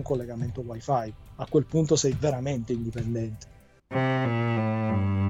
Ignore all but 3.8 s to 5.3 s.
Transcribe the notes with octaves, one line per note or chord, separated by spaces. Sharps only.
C3
A#2
A2
G2